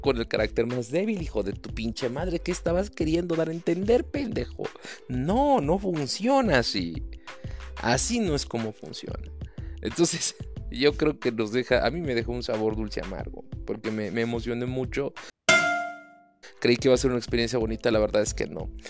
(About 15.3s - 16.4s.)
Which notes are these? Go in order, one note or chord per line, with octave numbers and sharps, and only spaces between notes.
F5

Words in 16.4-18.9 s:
creí que iba a ser una experiencia bonita, la verdad es que no.